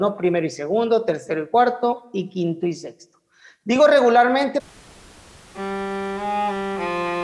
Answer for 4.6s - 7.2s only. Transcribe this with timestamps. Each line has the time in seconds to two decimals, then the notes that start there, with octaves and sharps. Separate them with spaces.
5.56 G3
6.18 G#3
6.49 G3
6.79 F3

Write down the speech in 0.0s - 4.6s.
¿no? Primero y segundo, tercero y cuarto y quinto y sexto. Digo regularmente